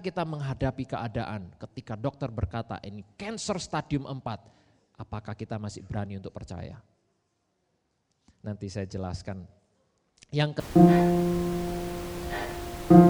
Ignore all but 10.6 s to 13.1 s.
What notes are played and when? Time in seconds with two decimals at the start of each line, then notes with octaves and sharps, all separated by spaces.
10.75 F3
12.90 F3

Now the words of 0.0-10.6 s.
kita menghadapi keadaan, ketika dokter berkata ini cancer stadium 4, apakah kita masih berani untuk percaya? Nanti saya jelaskan. Yang